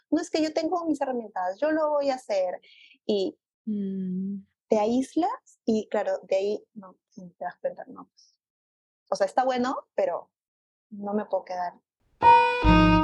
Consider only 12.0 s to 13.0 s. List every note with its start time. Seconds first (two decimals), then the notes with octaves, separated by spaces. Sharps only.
12.23 B4 A#5
12.64 G#1 F3 D#4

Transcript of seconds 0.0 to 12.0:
No es que yo tengo mis herramientas, yo lo voy a hacer y Mm. Te aíslas y claro, de ahí no, te das cuenta, no, pues, o sea, está bueno, pero no me puedo quedar